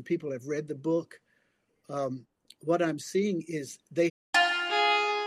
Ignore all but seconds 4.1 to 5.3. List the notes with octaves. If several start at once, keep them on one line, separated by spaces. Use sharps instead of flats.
F4
G#4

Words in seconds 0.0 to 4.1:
people have read the book, um, what I'm seeing is they